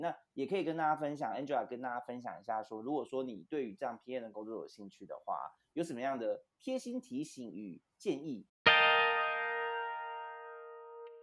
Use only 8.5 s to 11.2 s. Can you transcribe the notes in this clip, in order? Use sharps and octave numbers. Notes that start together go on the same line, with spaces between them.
A#4 D#5 F5 G5 A5